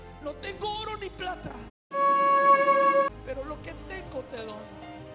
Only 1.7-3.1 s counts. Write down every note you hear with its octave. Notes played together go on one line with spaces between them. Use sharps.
C#5